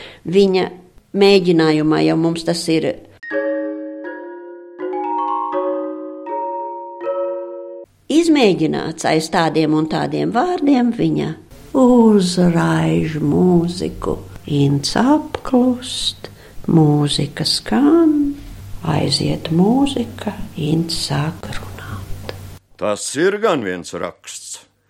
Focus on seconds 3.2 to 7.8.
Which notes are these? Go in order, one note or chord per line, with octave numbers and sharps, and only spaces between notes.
A#6
D#4 G#4 C#5 G#6
F4 C5 G#6
D#4 F#4 C5
G#5
A#5
C#6
C6
D#4 F#4 C#5 D#6
F4 G#4 C#5 A#5
F4 A#4 C#5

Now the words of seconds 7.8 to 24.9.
izmēģināts aiz tādiem un tādiem vārdiem. Viņa uzraiž mūziku, ints apklust, mūzika skan, aiziet mūzika, ints sāk runāt. Tas ir gan viens raksts.